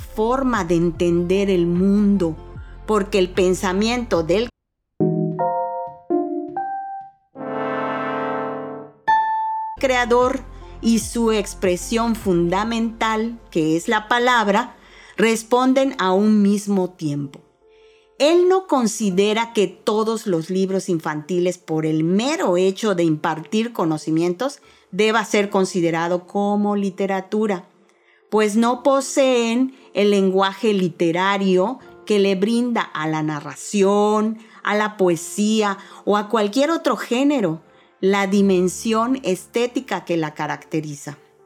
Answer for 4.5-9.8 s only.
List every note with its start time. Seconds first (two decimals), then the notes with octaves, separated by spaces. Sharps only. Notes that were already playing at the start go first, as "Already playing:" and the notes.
5.01 E3 G#3 D#4 F#4
5.39 C5 F5 A#5
6.10 D4 D#4 F4
6.57 G5
7.36 G#2 D3 D#3 A3 C4
9.08 A5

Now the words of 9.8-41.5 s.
creador y su expresión fundamental, que es la palabra, responden a un mismo tiempo. Él no considera que todos los libros infantiles, por el mero hecho de impartir conocimientos, deba ser considerado como literatura, pues no poseen el lenguaje literario que le brinda a la narración, a la poesía o a cualquier otro género la dimensión estética que la caracteriza.